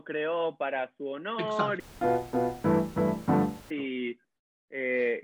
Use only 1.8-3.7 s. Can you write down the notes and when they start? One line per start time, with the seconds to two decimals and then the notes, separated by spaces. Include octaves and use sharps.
2.01 B2 B3 F4
2.33 B2 B3 F4
2.64 G2 E3 A3 E4
2.96 G2 E3 A3 E4
3.28 G2 D3 F3 A3